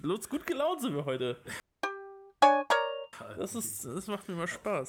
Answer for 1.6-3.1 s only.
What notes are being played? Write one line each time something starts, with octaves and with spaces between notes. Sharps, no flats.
G4
D4 C#5 D5 G#5
A#4 C#5 D5 A#5